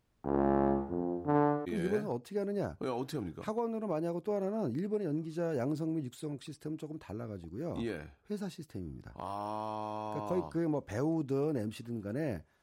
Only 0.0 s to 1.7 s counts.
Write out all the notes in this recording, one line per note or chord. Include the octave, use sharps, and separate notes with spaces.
C#2
F2
D3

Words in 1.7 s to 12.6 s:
일본은 어떻게 하느냐? 예, 어떻게 합니까? 학원으로 많이 하고 또 하나는 일본의 연기자 양성 및 육성 시스템은 조금 달라가지고요. 예. 회사 시스템입니다. 아. 그러니까 거의 그 뭐 배우든 MC든 간에